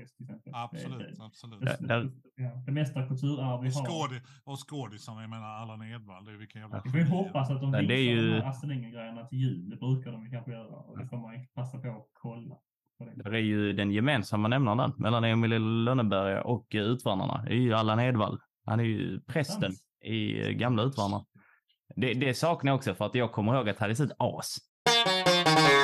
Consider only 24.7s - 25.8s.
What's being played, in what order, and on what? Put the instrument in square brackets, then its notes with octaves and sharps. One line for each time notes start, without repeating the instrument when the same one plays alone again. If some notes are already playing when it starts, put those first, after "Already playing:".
[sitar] A#3
F#3
F3
D#3
D#3
C#3